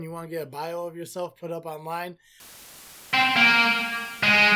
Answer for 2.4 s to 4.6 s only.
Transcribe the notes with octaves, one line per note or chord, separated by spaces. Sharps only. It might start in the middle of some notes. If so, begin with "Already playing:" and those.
C4
A#3
G#3